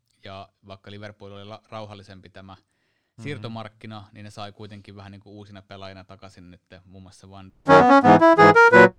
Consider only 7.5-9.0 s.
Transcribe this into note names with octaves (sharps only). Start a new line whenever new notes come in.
F#2 D#3 F#3 C#4
B3
C#4
G#2 E3 B3
E4
G#2 E3 G#4
A#4
A#2 F#3 B4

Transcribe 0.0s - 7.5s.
ja vaikka Liverpool oli rauhallisempi tämä. Siirtomarkkina, niin ne sai kuitenkin vähän niin kuin uusina pelaajina takaisin nyt, muun muassa Van